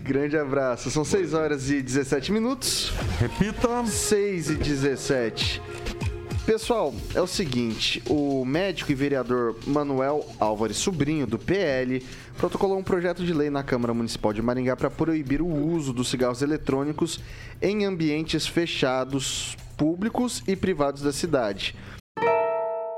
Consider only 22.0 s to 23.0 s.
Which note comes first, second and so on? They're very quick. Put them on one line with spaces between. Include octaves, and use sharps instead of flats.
A4 A#4 E5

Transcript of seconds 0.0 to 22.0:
Grande abraço. São 6 horas e 17 minutos. Repita. 6 e 17. Pessoal, é o seguinte: o médico e vereador Manuel Álvares Sobrinho, do PL, protocolou um projeto de lei na Câmara Municipal de Maringá para proibir o uso dos cigarros eletrônicos em ambientes fechados, públicos e privados da cidade.